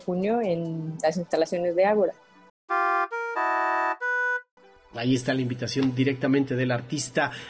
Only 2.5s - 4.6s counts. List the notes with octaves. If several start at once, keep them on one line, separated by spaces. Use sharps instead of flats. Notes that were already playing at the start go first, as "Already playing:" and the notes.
F4 G4
A#4
E4 F#4 D#5 A5
B4